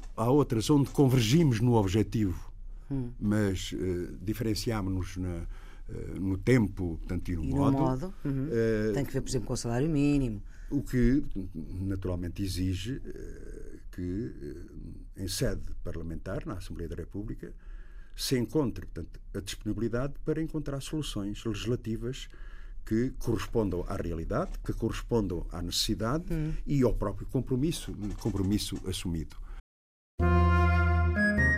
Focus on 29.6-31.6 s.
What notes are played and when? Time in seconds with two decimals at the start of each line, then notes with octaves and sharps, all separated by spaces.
30.19 E2 F3 F4
31.16 G#3 G#6
31.38 D#2 C3 A#6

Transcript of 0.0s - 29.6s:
há outras onde convergimos no objetivo, hum. mas diferenciámos-nos na no tempo portanto, e no e modo. No modo. Uhum. Uh, Tem que ver, por exemplo, com o salário mínimo. O que naturalmente exige uh, que, em sede parlamentar, na Assembleia da República, se encontre portanto, a disponibilidade para encontrar soluções legislativas que correspondam à realidade, que correspondam à necessidade uhum. e ao próprio compromisso, compromisso assumido.